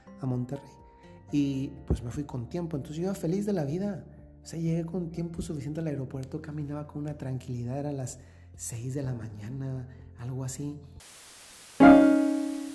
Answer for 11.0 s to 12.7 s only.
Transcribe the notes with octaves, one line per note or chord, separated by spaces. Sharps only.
C#4 D#4 F5